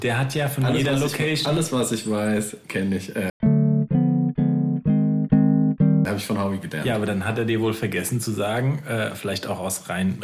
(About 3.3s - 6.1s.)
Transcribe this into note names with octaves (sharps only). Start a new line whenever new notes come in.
D3 F#3 A3
D3 F3 G#3 B3
D3 F3 G#3 B3
D#3 G#3 C4
D#3 G#3 C4
D#3 G3 C4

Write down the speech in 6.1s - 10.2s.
habe ich von Howie gelernt. Ja, aber dann hat er dir wohl vergessen zu sagen, äh, vielleicht auch aus rein